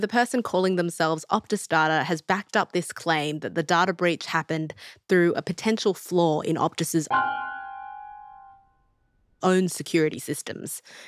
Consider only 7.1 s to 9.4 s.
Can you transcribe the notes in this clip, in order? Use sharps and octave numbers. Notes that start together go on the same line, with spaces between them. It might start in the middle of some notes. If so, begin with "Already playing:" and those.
G5 G#5 C6 F6 F#6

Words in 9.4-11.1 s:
own security systems.